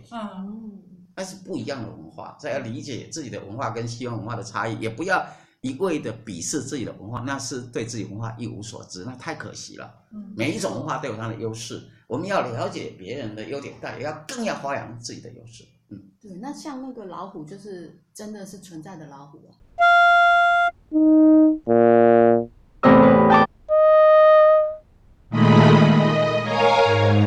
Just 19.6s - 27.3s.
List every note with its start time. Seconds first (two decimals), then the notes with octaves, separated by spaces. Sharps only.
19.80 F5
20.94 D#4
21.69 A#2
22.83 E2 A2 C3 C4 D#5 E6
23.03 B4
23.30 G5 A5 D6
23.71 D#5
25.30 A#2 D#3 G#3 A3 D#5 B5
25.94 D#5
26.43 A#4 C#5 F5 G#5 A#5
26.83 G#2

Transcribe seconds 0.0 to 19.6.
嗯，那是不一样的文化，所以要理解自己的文化跟西方文化的差异，也不要。一味的鄙视自己的文化，那是对自己文化一无所知，那太可惜了。嗯，每一种文化都有它的优势，我们要了解别人的优点，但也要更要发扬自己的优势。嗯，对。那像那个老虎，就是真的是存在的老虎哦。